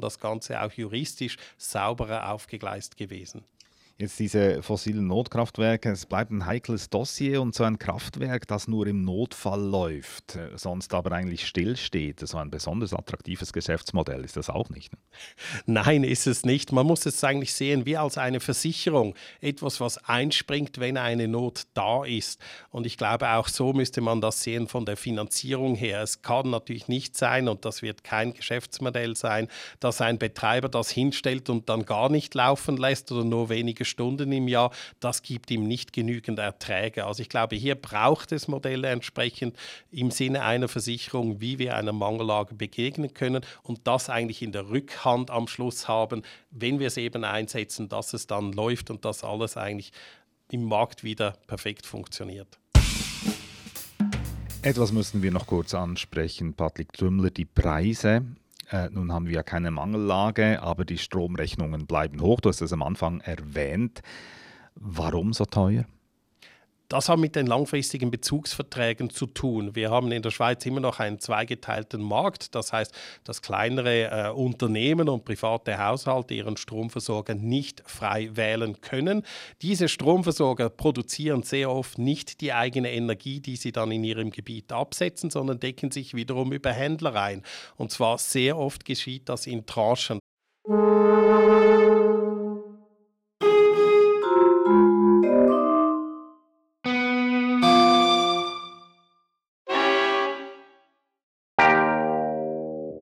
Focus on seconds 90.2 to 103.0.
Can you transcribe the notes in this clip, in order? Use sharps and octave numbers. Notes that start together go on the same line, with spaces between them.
G#3 A4
G#4
G#4
F4 F#4 C5 A#5 C6 E6
G#3 F4 B5
B3 G4 C5 D5 D#5
D#4 E5 C6 D6
B3
F3 D6
C#4 E4 G4 C#5
D#2 G4 A#4